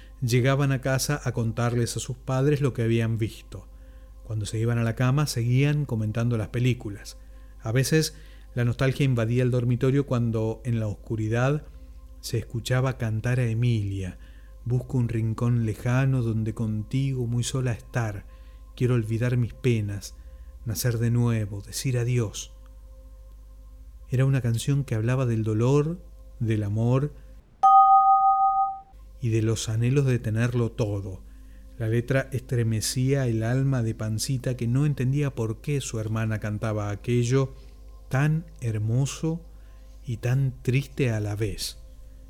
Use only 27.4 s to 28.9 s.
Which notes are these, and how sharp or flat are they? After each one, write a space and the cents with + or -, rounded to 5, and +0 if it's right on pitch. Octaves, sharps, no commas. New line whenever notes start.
G5 -15 D#6 +0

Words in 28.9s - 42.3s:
y de los anhelos de tenerlo todo. La letra estremecía el alma de Pancita que no entendía por qué su hermana cantaba aquello tan hermoso y tan triste a la vez.